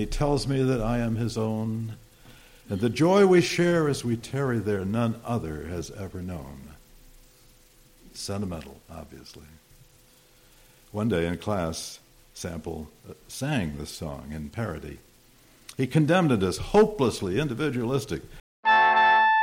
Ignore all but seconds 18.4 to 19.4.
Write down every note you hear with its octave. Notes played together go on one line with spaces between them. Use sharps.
A3 C4 F#4 A5
A5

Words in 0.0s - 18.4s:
he tells me that I am his own. And the joy we share as we tarry there, none other has ever known. Sentimental, obviously. One day in class, Sample uh, sang this song in parody. He condemned it as hopelessly individualistic,